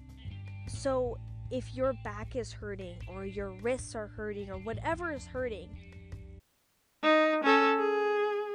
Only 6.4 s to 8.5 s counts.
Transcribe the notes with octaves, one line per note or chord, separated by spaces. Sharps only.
D#4
C#4 A4
G#4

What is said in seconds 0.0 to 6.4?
so, if your back is hurting or your wrists are hurting or whatever is hurting,